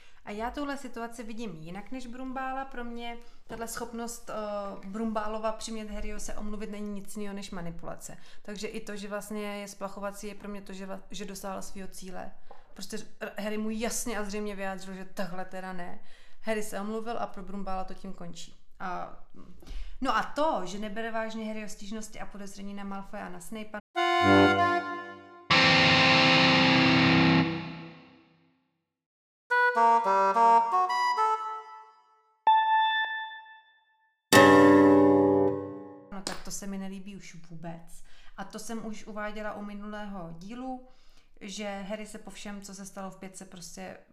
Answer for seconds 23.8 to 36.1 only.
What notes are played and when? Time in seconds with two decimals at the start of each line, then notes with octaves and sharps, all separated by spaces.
23.96 F4 F5 F#5
24.22 G2
24.57 F4
25.51 E3 C4
29.51 B4
29.76 A#3
30.05 G3
30.35 A#3
30.72 F#4
30.89 B5
31.17 A4
32.47 A5
34.33 G2 C#3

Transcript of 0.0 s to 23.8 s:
A já tuhle situaci vidím jinak než Brumbála. Pro mě tahle schopnost uh, Brumbálova přimět Harryho se omluvit není nic jiného než manipulace. Takže i to, že vlastně je splachovací, je pro mě to, že, že dosáhl svého cíle. Prostě Harry mu jasně a zřejmě vyjádřil, že takhle teda ne. Harry se omluvil a pro Brumbála to tím končí. A, no a to, že nebere vážně Harryho stížnosti a podezření na Malfoy a na Snape,